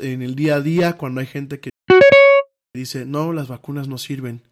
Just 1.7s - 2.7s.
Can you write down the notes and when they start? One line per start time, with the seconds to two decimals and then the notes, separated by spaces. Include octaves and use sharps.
1.90 F#4
2.01 C#5
2.12 C#5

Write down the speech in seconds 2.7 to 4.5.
dice, no, las vacunas no sirven,